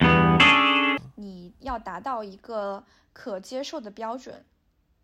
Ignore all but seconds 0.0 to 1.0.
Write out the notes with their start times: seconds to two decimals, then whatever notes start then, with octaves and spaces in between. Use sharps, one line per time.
0.01 E2 G2 B3
0.40 C#4 D4 G#4 A4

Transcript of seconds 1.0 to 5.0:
你要达到一个可接受的标准。